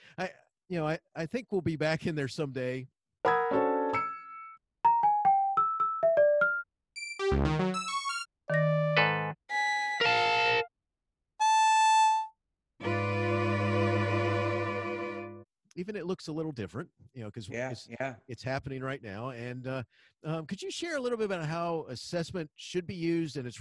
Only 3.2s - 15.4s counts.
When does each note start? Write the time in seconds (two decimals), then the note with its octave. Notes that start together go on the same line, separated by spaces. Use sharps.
3.25 A#4 F#5 B5 D#6 E6 G#6
3.51 C#4 D4 F#4 A4 C5 C#5
3.93 E6 C#7
4.85 A#5
5.03 G#5
5.25 G5
5.57 E6
5.80 E6
6.03 E5
6.17 D5
6.41 F6
6.96 D7
7.19 G4
7.31 C#2
7.45 D#3
7.59 F#3
7.74 E6
7.88 C#6
8.09 F6
8.50 D#3 D5 A#6
8.97 G#2 A4 B4
9.51 G#5 B6
10.01 A#4 F5 A5
11.41 A5
12.82 G#2 F4 B4 D5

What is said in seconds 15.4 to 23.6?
Even it looks a little different, you know, because yeah, it's, yeah. it's happening right now. And uh, um, could you share a little bit about how assessment should be used and its